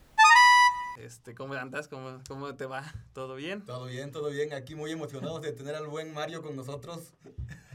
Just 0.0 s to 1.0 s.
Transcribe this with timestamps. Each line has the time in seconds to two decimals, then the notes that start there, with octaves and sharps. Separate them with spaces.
0.19 A5
0.24 D#6
0.30 A#5
0.35 B5